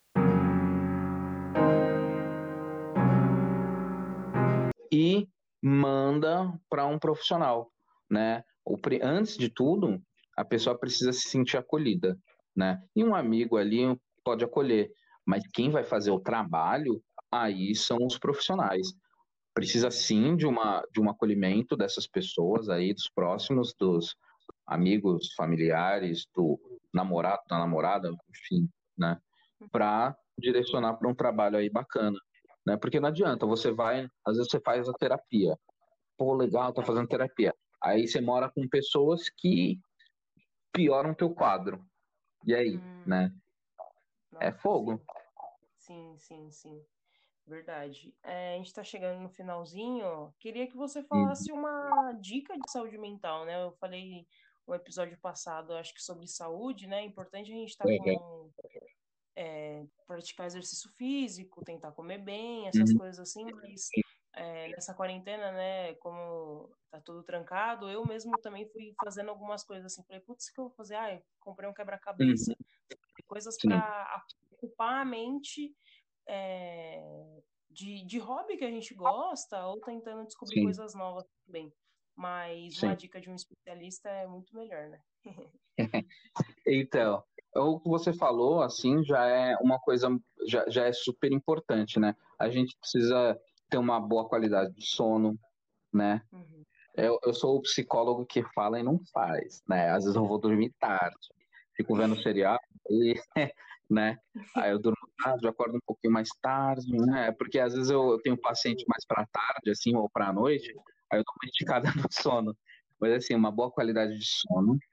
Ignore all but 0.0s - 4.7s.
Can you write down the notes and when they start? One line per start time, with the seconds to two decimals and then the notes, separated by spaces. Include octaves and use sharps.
0.15 F2 C#3 F#3 A#3
1.55 D#3 G#3 C4 D#4
2.95 C2 C3 F#3 C#4
4.34 C3 F3 G#3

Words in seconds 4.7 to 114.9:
e manda para um profissional, né? O, antes de tudo, a pessoa precisa se sentir acolhida, né? E um amigo ali pode acolher, mas quem vai fazer o trabalho aí são os profissionais precisa sim de, uma, de um acolhimento dessas pessoas aí, dos próximos, dos amigos, familiares, do namorado, da namorada, enfim, né? Para direcionar para um trabalho aí bacana, né? Porque não adianta, você vai, às vezes você faz a terapia, pô, legal, tá fazendo terapia. Aí você mora com pessoas que pioram teu quadro. E aí, hum. né? é fogo. Sim, sim, sim. Verdade. É, a gente está chegando no finalzinho. Queria que você falasse uma dica de saúde mental, né? Eu falei no episódio passado, acho que sobre saúde, né? É importante a gente estar tá com é, praticar exercício físico, tentar comer bem, essas uhum. coisas assim, mas é, nessa quarentena, né, como tá tudo trancado, eu mesmo também fui fazendo algumas coisas assim, falei, putz, o que eu vou fazer? Ah, comprei um quebra-cabeça, uhum. coisas para ocupar a mente é, de, de hobby que a gente gosta ou tentando descobrir Sim. coisas novas também. Mas Sim. uma dica de um especialista é muito melhor, né? então, o que você falou, assim, já é uma coisa, já, já é super importante, né? A gente precisa ter uma boa qualidade de sono, né? Uhum. Eu, eu sou o psicólogo que fala e não faz, né? Às vezes eu vou dormir tarde, fico vendo seriado e né? Aí eu durmo tarde, eu acordo um pouquinho mais tarde, né? Porque às vezes eu, tenho paciente mais para tarde, assim, ou para noite, aí eu dou uma indicada no sono. Mas assim, uma boa qualidade de sono,